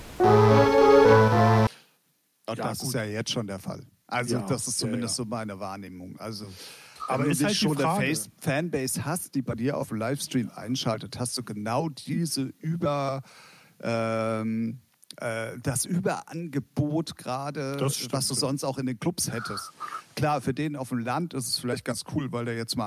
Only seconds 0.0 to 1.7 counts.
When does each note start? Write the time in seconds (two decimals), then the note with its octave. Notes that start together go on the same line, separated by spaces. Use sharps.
0.20 F#4
0.24 A2 G#4
0.51 C#4
0.65 A4
0.78 C#4 G#4
0.94 A4
1.05 A2 B4
1.32 A2 F4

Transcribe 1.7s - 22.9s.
Und Ja, das gut. ist ja jetzt schon der Fall. Also Ja, das ist zumindest ja. so meine Wahrnehmung. Also Aber wenn ist du halt schon eine Frage. Fanbase hast, die bei dir auf dem Livestream einschaltet, hast du genau diese über ähm, äh, das Überangebot gerade, was du sonst auch in den Clubs hättest. Klar, für den auf dem Land ist es vielleicht ganz cool, weil der jetzt mal